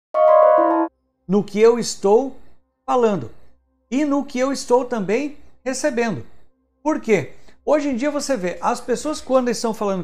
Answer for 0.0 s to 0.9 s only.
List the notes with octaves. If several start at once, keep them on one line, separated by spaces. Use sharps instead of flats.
D#5 F5 C#6
D5 F5 B5 C6
C5
E4
A5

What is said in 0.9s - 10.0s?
no que eu estou falando e no que eu estou também recebendo. Por quê? Hoje em dia você vê, as pessoas quando estão falando